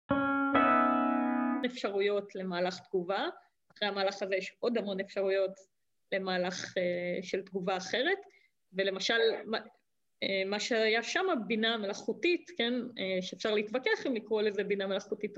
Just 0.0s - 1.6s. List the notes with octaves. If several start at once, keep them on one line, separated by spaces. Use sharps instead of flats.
C#4
B3 C#4 D#4 B4 E5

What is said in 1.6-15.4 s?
אפשרויות למהלך תגובה, אחרי המהלך הזה יש עוד המון אפשרויות למהלך uh, של תגובה אחרת, ולמשל, מה, uh, מה שהיה שם, בינה מלאכותית, כן, uh, שאפשר להתווכח אם לקרוא לזה בינה מלאכותית